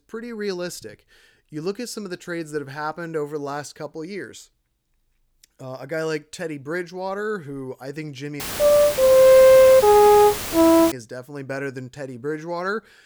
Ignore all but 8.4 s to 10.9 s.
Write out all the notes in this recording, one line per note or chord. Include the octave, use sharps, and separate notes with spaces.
D5
C5
G#4
E4